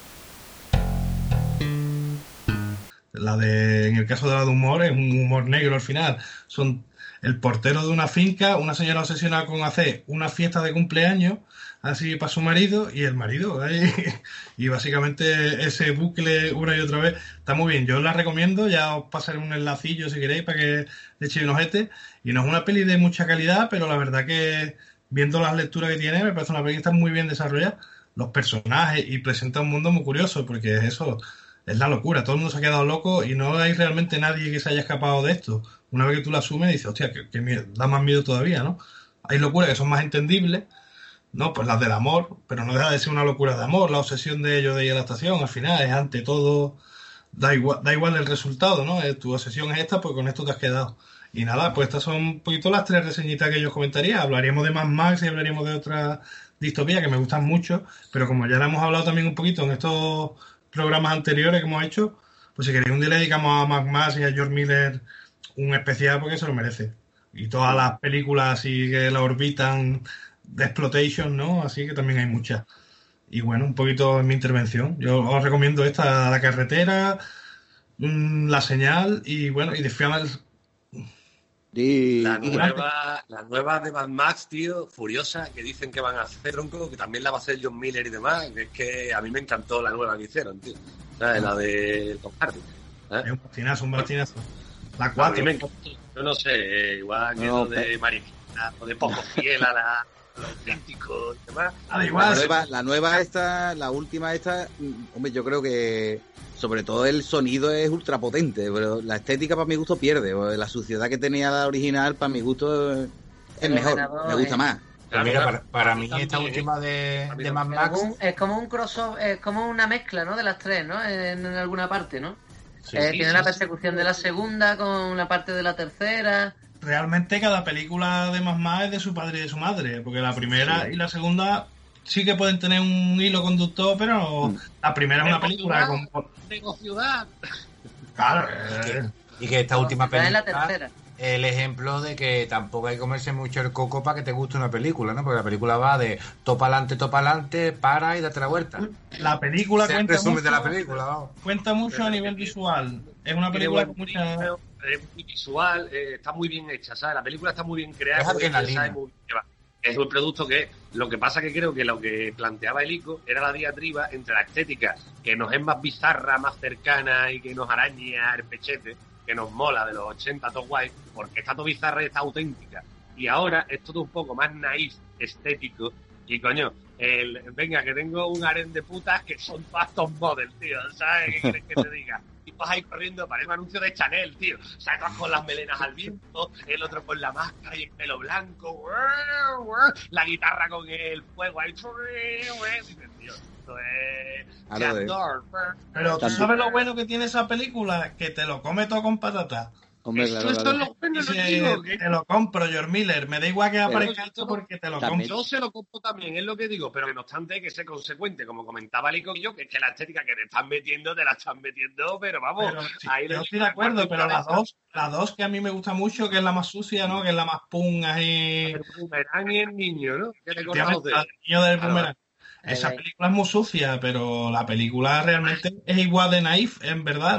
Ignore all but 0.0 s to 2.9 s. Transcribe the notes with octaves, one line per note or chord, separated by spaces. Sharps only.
F1
D#1
D3
G#2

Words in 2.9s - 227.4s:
La de, en el caso de la de humor, es un humor negro al final. Son el portero de una finca, una señora obsesionada con hacer una fiesta de cumpleaños, así para su marido, y el marido, ahí, y básicamente ese bucle una y otra vez está muy bien. Yo la recomiendo, ya os pasaré un enlacillo si queréis para que le echéis un ojete. Y no es una peli de mucha calidad, pero la verdad que viendo las lecturas que tiene, me parece una peli que está muy bien desarrollada. Los personajes y presenta un mundo muy curioso, porque es eso, es la locura. Todo el mundo se ha quedado loco y no hay realmente nadie que se haya escapado de esto. Una vez que tú la asumes, dices, hostia, que, que da más miedo todavía, ¿no? Hay locuras que son más entendibles, ¿no? Pues las del amor, pero no deja de ser una locura de amor, la obsesión de ellos de ir a la estación, al final es ante todo, da igual, da igual el resultado, ¿no? Eh, Tu obsesión es esta, pues con esto te has quedado. Y nada, pues estas son un poquito las tres reseñitas que yo comentaría. Hablaríamos de Mad Max y hablaríamos de otras distopías que me gustan mucho, pero como ya la hemos hablado también un poquito en estos programas anteriores que hemos hecho, pues si queréis un día le dedicamos a Mac Max y a George Miller un especial porque se lo merece. Y todas las películas así que la orbitan de exploitation, ¿no? Así que también hay muchas. Y bueno, un poquito en mi intervención. Yo os recomiendo esta, La Carretera, mm, La Señal y bueno, y The Final La nueva, la nueva de Mad Max, tío, Furiosa, que dicen que van a hacer, tronco, que también la va a hacer John Miller y demás, que es que a mí me encantó la nueva que hicieron, tío. ¿Sabes? La de Tom Hardy. ¿eh? Es un bastinazo, un bastinazo. La A mí 4. me encantó. Yo no sé, eh, igual que No, lo de Maripina, o de poco fiel a, la, a los críticos y demás. Ah, La nueva, la nueva esta, la última esta, mm, hombre, yo creo que sobre todo el sonido es ultra potente, pero la estética para mi gusto pierde. o La suciedad que tenía la original para mi gusto es, mejor, me gusta es- más. Mira, para, para mí esta última de, de. Mad Max, Algún- es como un crossover, es como una mezcla, ¿no? De las tres, ¿no? En, en alguna parte, ¿no? sí, Eh, sí, tiene sí, la sí. persecución de la segunda con la parte de la tercera. Realmente cada película de Más Más es de su padre y de su madre, porque la primera y la segunda sí que pueden tener un hilo conductor, pero la primera es una película con... Tengo ciudad. Claro, eh, y que esta última Está en la película tercera. el ejemplo de que tampoco hay que comerse mucho el coco para que te guste una película, ¿no? Porque la película va de topa adelante, topa adelante, para y date la vuelta. la película Es el cuenta resumen mucho, de la película, vamos. cuenta mucho a nivel visual. Es una película con mucha... es muy visual, eh, está muy bien hecha, ¿sabes? La película está muy bien creada, Es muy bien muy llevada. Es un producto que lo que pasa que creo que lo que planteaba el ICO era la diatriba entre la estética que nos es más bizarra, más cercana y que nos araña el pechete, que nos mola de los 80 todo guay, porque está todo bizarra y está auténtica. Y ahora es todo un poco más naif, estético, y coño, el, venga, que tengo un harén de putas que son todas top model, tío, ¿sabes? ¿Qué quieres que te diga? Y vas ahí corriendo, parece un anuncio de Chanel, tío. O sea, con las melenas al viento, el otro con la máscara y el pelo blanco, la guitarra con el fuego ahí. Tío, esto es... Pero tú sabes lo bueno que tiene esa película, que te lo come todo con patata. Hombre, claro, claro. es lo bueno, lo Dice, digo, que te lo compro, George Miller. Me da igual que aparezca esto porque te lo También- compro. Yo se lo compro también, es lo que digo, pero que no obstante hay que ser consecuente, como comentaba Lico y yo, que es que la estética que te están metiendo, te la están metiendo, pero vamos, Pero, sí, ahí yo estoy de acuerdo, pero las dos, las dos que a mí me gusta mucho, que es la más sucia, ¿no? Que es la más pum ahí. El boomerang y el niño, ¿no? Que te al niño del Claro. boomerang. Esa película es muy sucia, pero la película realmente es igual de naif, en verdad.